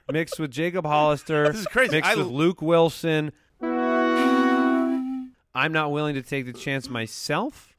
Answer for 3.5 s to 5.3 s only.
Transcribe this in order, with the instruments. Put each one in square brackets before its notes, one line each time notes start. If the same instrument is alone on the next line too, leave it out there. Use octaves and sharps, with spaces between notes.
[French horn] B3 [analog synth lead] E4 [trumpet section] F#4
[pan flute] C4